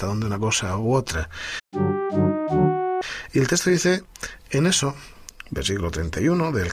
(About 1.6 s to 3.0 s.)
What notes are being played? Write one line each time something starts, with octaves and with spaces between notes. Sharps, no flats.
G2 D3 F#3 G4
G2 D3 F#3 D#4
D#2 D3 F#3 F#4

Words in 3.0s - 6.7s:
Y el texto dice, en eso, versículo 31 del